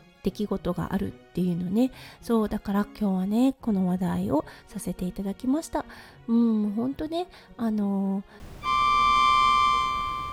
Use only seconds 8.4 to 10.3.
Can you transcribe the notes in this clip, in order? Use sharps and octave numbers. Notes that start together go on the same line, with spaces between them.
C6 D6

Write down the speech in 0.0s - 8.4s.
出来事があるっていうのね。そうだから今日はねこの話題をさせていただきました。うんほんとねあの